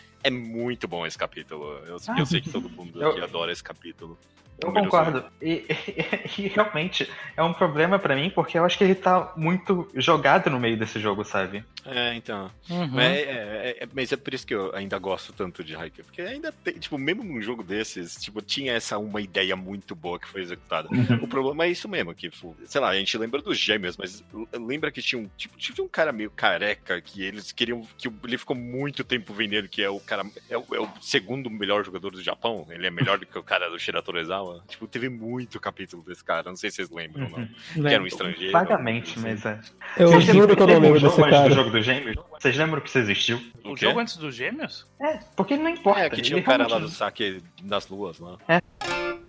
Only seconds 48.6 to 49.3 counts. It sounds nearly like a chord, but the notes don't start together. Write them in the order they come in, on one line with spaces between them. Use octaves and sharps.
G#4 F4 F3 D4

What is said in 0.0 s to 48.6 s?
É muito bom esse capítulo. Eu, eu sei que todo mundo Eu- aqui adora esse capítulo. Eu concordo. E, e realmente é um problema pra mim, porque eu acho que ele tá muito jogado no meio desse jogo, sabe? É, então. Uhum. Mas é, é- é- mas é por isso que eu ainda gosto tanto de Haikyuu. Porque ainda tem, tipo, mesmo num jogo desses, tipo, tinha essa uma ideia muito boa que foi executada. O problema é isso mesmo, que, sei lá, a gente lembra dos gêmeos, mas lembra que tinha um, tipo, tinha um cara meio careca que eles queriam, que ele ficou muito tempo vendendo, que é o cara, é o, é o segundo melhor jogador do Japão. Ele é melhor do que o cara do Shira Torezawa. Tipo, teve muito capítulo desse cara, não sei se vocês lembram, não. Que era um estrangeiro. Vagamente, mas é. Eu Vocês juro que eu não lembro jogo desse antes do cara. jogo dos gêmeos? Vocês lembram que isso existiu? O O jogo antes dos gêmeos? É, porque não importa. É, que tinha um cara lá do saque das luas lá.